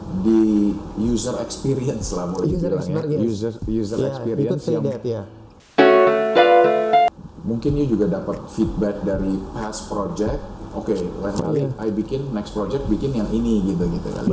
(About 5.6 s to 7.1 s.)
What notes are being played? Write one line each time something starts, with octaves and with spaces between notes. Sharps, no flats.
A3 C#4 F#4 C#5
A3
F4 B4 D5 F5
A3
F5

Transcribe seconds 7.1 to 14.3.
mungkin you juga dapat feedback dari past project oke lain kali Iya. I bikin next project bikin yang ini gitu gitu kali ya.